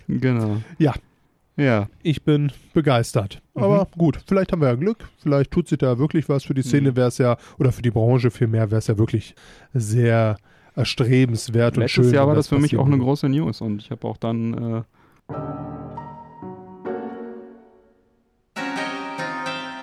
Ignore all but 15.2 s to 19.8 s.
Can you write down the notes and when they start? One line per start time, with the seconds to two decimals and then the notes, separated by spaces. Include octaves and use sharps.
15.29 D#1 D3 C#4 G4 D#5 E6
15.97 A#5
16.42 F#3
16.85 A3 A#3 C#4 F#4 C#5 F#5
18.56 F3 C4 C#4 F#4 A#4 E5
18.76 G4 A#4 C#5 D#5 G5 G#5
19.18 C4 D#4 F4
19.46 E5 F5 G5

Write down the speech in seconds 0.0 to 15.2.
Genau. Ja. Ja. Ich bin begeistert. Mhm. Aber gut, vielleicht haben wir ja Glück. Vielleicht tut sich da wirklich was. Für die Szene Mhm. wäre es ja, oder für die Branche vielmehr, wäre es ja wirklich sehr erstrebenswert und schön. Letztes Jahr war das für mich auch eine große News und ich habe auch dann,